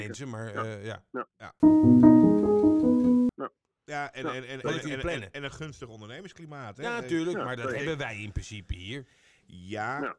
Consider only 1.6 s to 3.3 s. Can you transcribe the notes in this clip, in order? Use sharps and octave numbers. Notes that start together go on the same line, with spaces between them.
D#4
B2
D#4
G#3
G#4
D#4
B3
B3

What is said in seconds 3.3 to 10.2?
Ja, en, en, en, en, en, plannen. en, en een gunstig ondernemersklimaat. Hè? Ja, natuurlijk, Ja, maar dat zeker. hebben wij in principe hier. Ja, Ja.